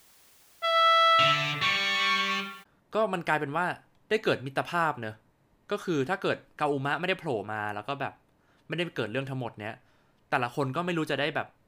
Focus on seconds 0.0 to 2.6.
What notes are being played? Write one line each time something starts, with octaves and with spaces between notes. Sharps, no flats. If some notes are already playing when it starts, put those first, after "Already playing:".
E5
D3
G3 C#6